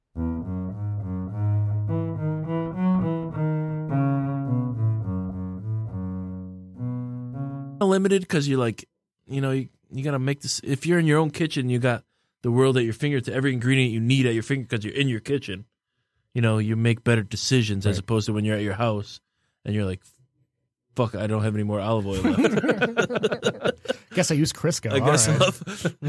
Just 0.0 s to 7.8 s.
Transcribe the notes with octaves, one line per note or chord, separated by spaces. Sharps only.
E2
F#2
G#2
F#2
G#2
E3
D#3
E3
F#3
E3
D#3
C#3
B2
A2
F#2
F#2
A2
F#2
B2
C#3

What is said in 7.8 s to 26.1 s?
of limited because you're like, you know, you, you got to make this. If you're in your own kitchen, you got the world at your finger to every ingredient you need at your finger because you're in your kitchen. You know, you make better decisions as Right. opposed to when you're at your house and you're like, "Fuck, I don't have any more olive oil left." Guess I use Crisco. I guess right.